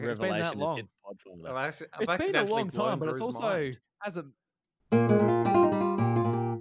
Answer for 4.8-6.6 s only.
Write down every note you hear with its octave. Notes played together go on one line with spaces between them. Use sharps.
A#2 A#3
G#3
A#2
F4
G3 G4
F4
D#4
G3
F4
A#2 G4
F4
A#2
G4